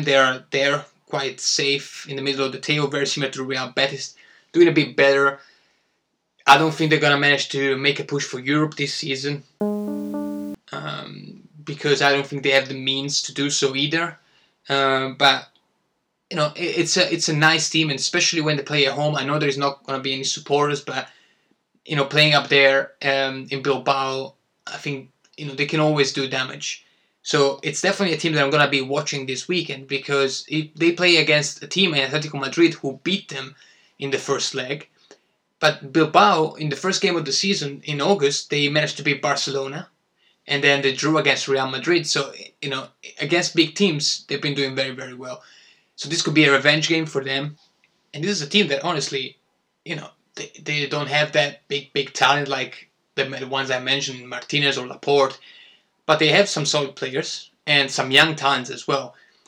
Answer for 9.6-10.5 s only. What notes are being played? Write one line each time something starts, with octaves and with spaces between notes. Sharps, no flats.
G#3
D4
D4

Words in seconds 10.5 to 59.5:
Um, because I don't think they have the means to do so either. Uh, but you know, it, it's a it's a nice team, and especially when they play at home. I know there's not going to be any supporters, but you know, playing up there um, in Bilbao, I think you know they can always do damage. So it's definitely a team that I'm to be watching this weekend because they play against a team in Atletico Madrid who beat them in the first leg. But Bilbao, in the first game of the season in August, they managed to beat Barcelona and then they drew against Real Madrid. So you know, against big teams, they've been doing very very well. So this could be a revenge game for them. And this is a team that honestly, you know, they, they don't have that big big talent like the ones I mentioned, Martinez or Laporte, but they have some solid players and some young talents as well.